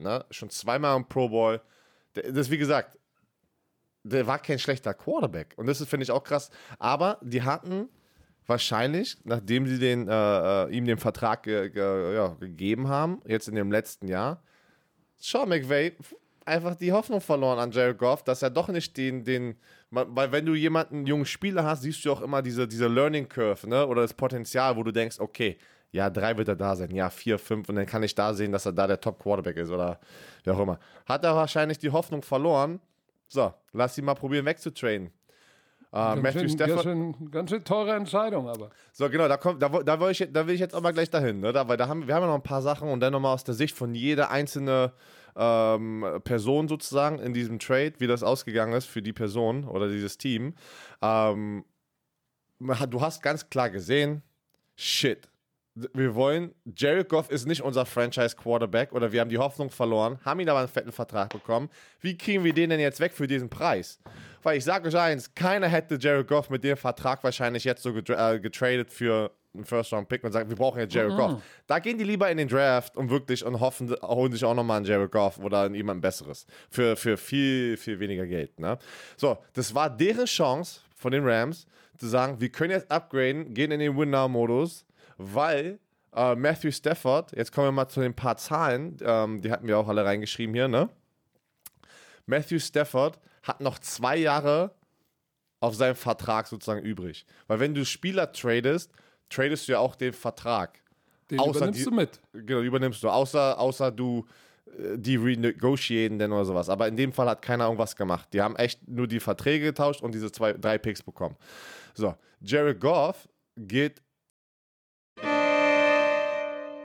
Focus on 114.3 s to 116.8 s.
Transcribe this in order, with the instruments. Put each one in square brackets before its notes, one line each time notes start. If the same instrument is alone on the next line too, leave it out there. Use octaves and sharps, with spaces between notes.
[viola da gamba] D4 C5 D#5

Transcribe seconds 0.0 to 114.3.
Ne? Schon zweimal im Pro Bowl. Das ist wie gesagt, der war kein schlechter Quarterback. Und das finde ich, auch krass. Aber die hatten wahrscheinlich, nachdem sie den, äh, äh, ihm den Vertrag ge, ge, ja, gegeben haben, jetzt in dem letzten Jahr, Sean McVay einfach die Hoffnung verloren an Jared Goff, dass er doch nicht den, den, weil wenn du jemanden, jungen Spieler hast, siehst du auch immer diese, diese Learning Curve, ne, oder das Potenzial, wo du denkst, okay, ja, drei wird er da sein, ja, vier, fünf, und dann kann ich da sehen, dass er da der Top Quarterback ist, oder wie auch immer. Hat er wahrscheinlich die Hoffnung verloren, so, lass ihn mal probieren wegzutrainen. Ganz Matthew schön, Stafford. ganz, schön, ganz schön teure Entscheidung, aber. So, genau, da, kommt, da, da, will ich, da will ich jetzt auch mal gleich dahin, ne? da, weil da haben, wir haben ja noch ein paar Sachen und dann nochmal aus der Sicht von jeder einzelne ähm, Person sozusagen in diesem Trade, wie das ausgegangen ist für die Person oder dieses Team. Ähm, du hast ganz klar gesehen, shit. Wir wollen, Jared Goff ist nicht unser Franchise-Quarterback oder wir haben die Hoffnung verloren, haben ihn aber einen fetten Vertrag bekommen. Wie kriegen wir den denn jetzt weg für diesen Preis? Weil ich sage euch eins, keiner hätte Jared Goff mit dem Vertrag wahrscheinlich jetzt so äh, getradet für einen First-Round-Pick und sagen, wir brauchen jetzt Jared Goff. Da gehen die lieber in den Draft und wirklich und hoffen, holen sich auch nochmal einen Jared Goff oder jemand Besseres. Für, für viel, viel weniger Geld. Ne? So, das war deren Chance von den Rams, zu sagen, wir können jetzt upgraden, gehen in den Win-Now-Modus, weil äh, Matthew Stafford, jetzt kommen wir mal zu den paar Zahlen, ähm, die hatten wir auch alle reingeschrieben hier, ne? Matthew Stafford hat noch zwei Jahre auf seinem Vertrag sozusagen übrig. Weil wenn du Spieler tradest, tradest du ja auch den Vertrag. Den Außer übernimmst die- du mit. Genau, übernimmst du. Außer, außer du äh, die renegotiaten denn oder sowas. Aber in dem Fall hat keiner irgendwas gemacht. Die haben echt nur die Verträge getauscht und diese zwei, drei Picks bekommen. So, Jared Goff geht